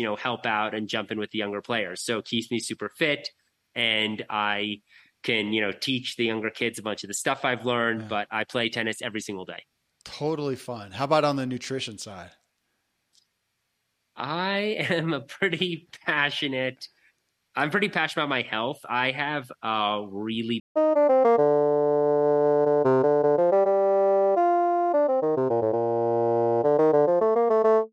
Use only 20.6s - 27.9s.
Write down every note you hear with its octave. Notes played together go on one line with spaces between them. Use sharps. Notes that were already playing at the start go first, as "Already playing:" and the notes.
D#4
D4
C4
A#3
D3
D3
C3
D3
D3
F3
G3
G3
F4
D4
C4
D#3
C3
A#2
A2
A#2
D3
D#3
D3
F3
A3
A#3
A3
A3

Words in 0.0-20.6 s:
know, help out and jump in with the younger players. So it keeps me super fit and I can, you know, teach the younger kids a bunch of the stuff I've learned, yeah. but I play tennis every single day. Totally fun. How about on the nutrition side? I am a pretty passionate I'm pretty passionate about my health. I have a really